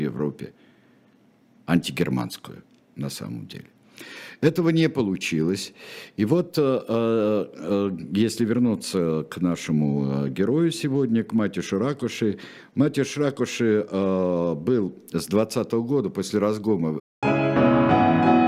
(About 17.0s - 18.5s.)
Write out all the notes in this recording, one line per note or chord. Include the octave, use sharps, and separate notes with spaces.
C#3 G#3 C#4 E4 G#5
C#2 B2 G#3 C#4
G#2 E3 B3 E4 F#5
F#3 B3 G#5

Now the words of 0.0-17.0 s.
Европе, антигерманскую на самом деле. Этого не получилось. И вот, э, э, если вернуться к нашему э, герою сегодня, к Матюшу Ракуши, Матюш Ракуши был с 20 года, после разгома